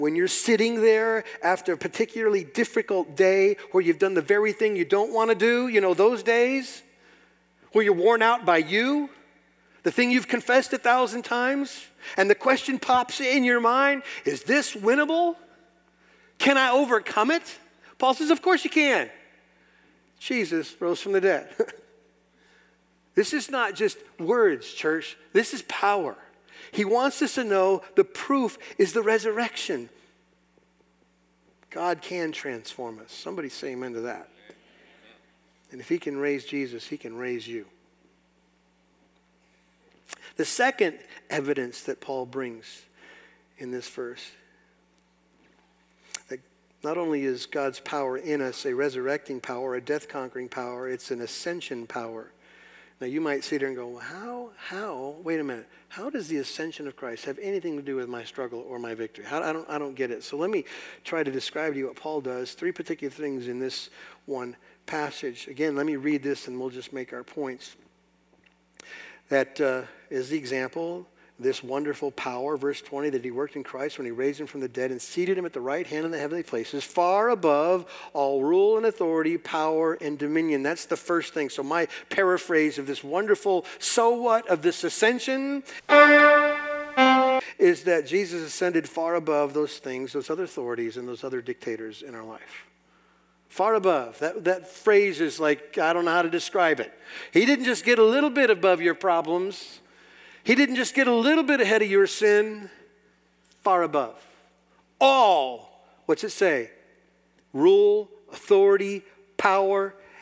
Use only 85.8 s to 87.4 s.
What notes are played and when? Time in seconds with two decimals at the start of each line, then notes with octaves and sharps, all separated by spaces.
85.89 D4
86.97 C4